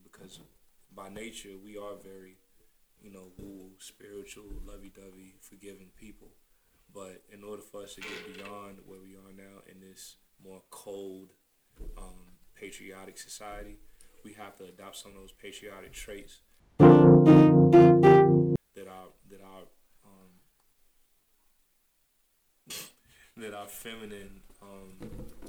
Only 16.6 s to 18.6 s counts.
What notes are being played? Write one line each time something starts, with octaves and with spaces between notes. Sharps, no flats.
D3 F3 C4 D4 F4 A#4
D#4
F4
G4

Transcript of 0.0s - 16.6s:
Because by nature, we are very, you know, woo spiritual, lovey dovey, forgiving people. But in order for us to get beyond where we are now in this more cold, um, patriotic society, we have to adopt some of those patriotic traits